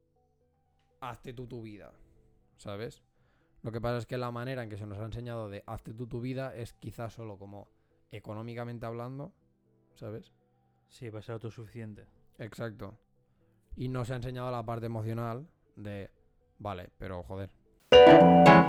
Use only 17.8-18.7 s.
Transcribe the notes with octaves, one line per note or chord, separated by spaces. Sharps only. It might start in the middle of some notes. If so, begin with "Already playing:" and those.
B4 D5 F#5 F7
D#3 D4 E4
F2
E3 G#3 C#5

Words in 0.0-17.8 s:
hazte tú tu vida, ¿sabes? Lo que pasa es que la manera en que se nos ha enseñado de hazte tú tu vida es quizás solo como económicamente hablando, ¿sabes? Sí, va a ser autosuficiente. Exacto. Y no se ha enseñado la parte emocional de, vale, pero joder,